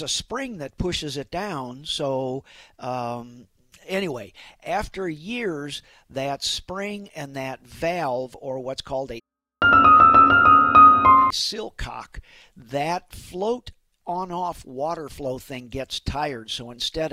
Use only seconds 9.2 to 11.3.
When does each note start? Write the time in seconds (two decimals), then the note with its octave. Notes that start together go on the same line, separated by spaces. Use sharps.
9.62 F6
9.73 E6
9.84 D#6
10.00 E6
10.14 E6
10.30 F6
10.45 D#6
10.75 D#6
11.05 C6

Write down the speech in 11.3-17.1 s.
sillcock, that float on off water flow thing gets tired. So instead